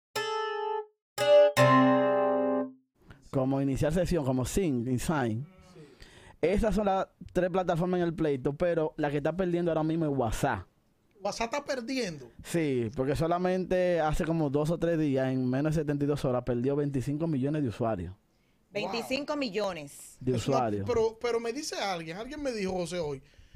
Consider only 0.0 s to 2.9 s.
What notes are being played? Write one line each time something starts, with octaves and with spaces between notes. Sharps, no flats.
G#4 A4
D4 G#4
C3 G3 C4 G#4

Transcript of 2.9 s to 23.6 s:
como iniciar sesión, como Sync, Insign. Esas son las tres plataformas en el pleito, pero la que está perdiendo ahora mismo es WhatsApp. WhatsApp está perdiendo. Sí, porque solamente hace como dos o tres días, en menos de 72 horas, perdió 25 millones de usuarios. 25 millones. De una- usuarios. pero, pero me dice alguien, alguien me dijo, José, hoy,